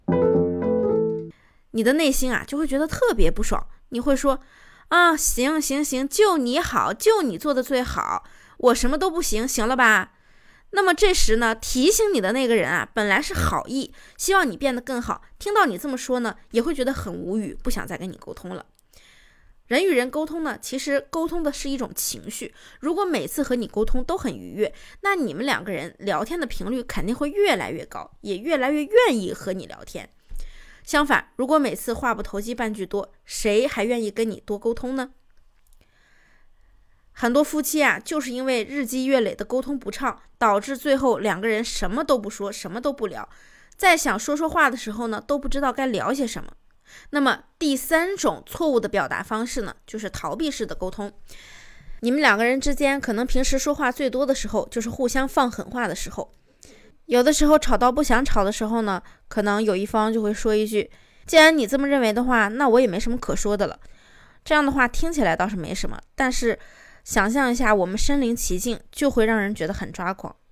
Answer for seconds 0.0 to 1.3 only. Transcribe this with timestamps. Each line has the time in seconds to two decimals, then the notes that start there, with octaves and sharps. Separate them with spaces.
0.08 F2 B4
0.22 A4
0.34 F2
0.62 A3 B4
0.83 G#4
0.89 E3 A4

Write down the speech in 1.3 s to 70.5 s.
你的内心啊，就会觉得特别不爽。你会说：“啊，行行行，就你好，就你做的最好，我什么都不行，行了吧？”那么这时呢，提醒你的那个人啊，本来是好意，希望你变得更好。听到你这么说呢，也会觉得很无语，不想再跟你沟通了。人与人沟通呢，其实沟通的是一种情绪。如果每次和你沟通都很愉悦，那你们两个人聊天的频率肯定会越来越高，也越来越愿意和你聊天。相反，如果每次话不投机半句多，谁还愿意跟你多沟通呢？很多夫妻啊，就是因为日积月累的沟通不畅，导致最后两个人什么都不说，什么都不聊，在想说说话的时候呢，都不知道该聊些什么。那么第三种错误的表达方式呢，就是逃避式的沟通。你们两个人之间可能平时说话最多的时候，就是互相放狠话的时候。有的时候吵到不想吵的时候呢，可能有一方就会说一句：“既然你这么认为的话，那我也没什么可说的了。”这样的话听起来倒是没什么，但是想象一下，我们身临其境，就会让人觉得很抓狂。